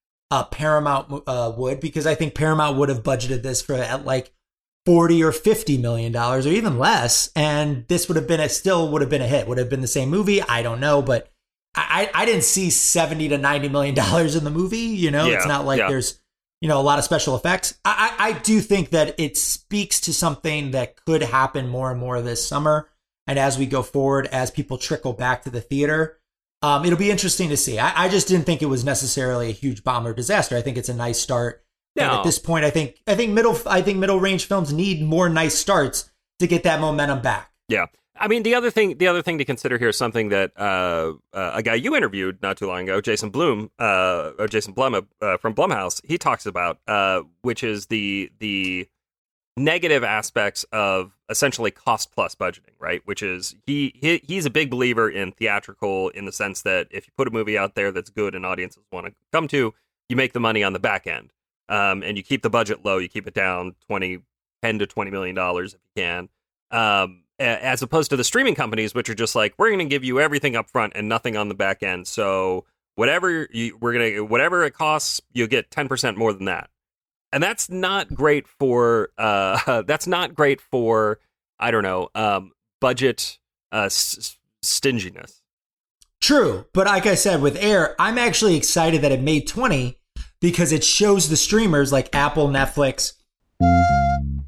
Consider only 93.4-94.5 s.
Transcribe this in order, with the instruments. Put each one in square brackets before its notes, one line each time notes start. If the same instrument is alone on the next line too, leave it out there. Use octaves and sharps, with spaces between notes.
[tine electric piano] F2 [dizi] F5
[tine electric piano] C#2